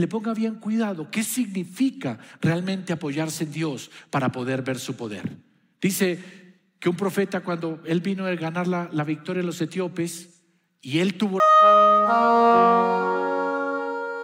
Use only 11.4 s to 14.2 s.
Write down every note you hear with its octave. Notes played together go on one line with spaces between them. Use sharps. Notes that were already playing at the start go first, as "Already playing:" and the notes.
Already playing: D#5
G#3
A#3 A#4
F#3
C#4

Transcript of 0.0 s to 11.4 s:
le ponga bien cuidado, qué significa realmente apoyarse en Dios para poder ver su poder. Dice que un profeta cuando él vino a ganar la, la victoria a los etíopes y él tuvo